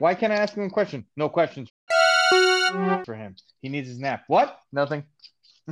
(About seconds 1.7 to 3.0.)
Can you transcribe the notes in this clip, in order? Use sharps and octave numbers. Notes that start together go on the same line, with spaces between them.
E5 F#5 F6
F#4
F#3 G4